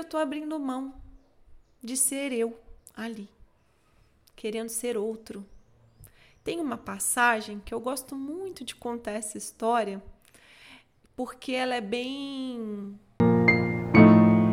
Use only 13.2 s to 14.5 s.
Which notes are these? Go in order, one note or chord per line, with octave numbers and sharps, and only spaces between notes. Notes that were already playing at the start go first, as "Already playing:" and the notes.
Already playing: A#2 F3 A#3 A#6
C7
A2 F3 A3 D#4 C#7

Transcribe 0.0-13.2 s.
estou abrindo mão de ser eu ali, querendo ser outro. Tem uma passagem que eu gosto muito de contar essa história, porque ela é bem.